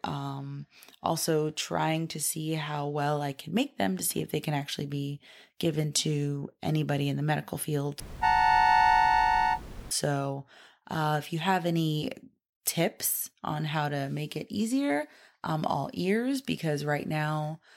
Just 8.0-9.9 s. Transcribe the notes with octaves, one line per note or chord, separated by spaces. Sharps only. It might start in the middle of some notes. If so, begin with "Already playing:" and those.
F#5 A5 A#5